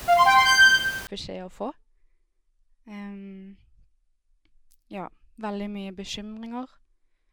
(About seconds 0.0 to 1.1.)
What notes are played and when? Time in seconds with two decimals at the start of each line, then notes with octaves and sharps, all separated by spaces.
0.07 F5
0.17 C6
0.26 G5
0.35 C6
0.44 G6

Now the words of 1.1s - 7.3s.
beskjed å få. Um, ja, veldig mye bekymringer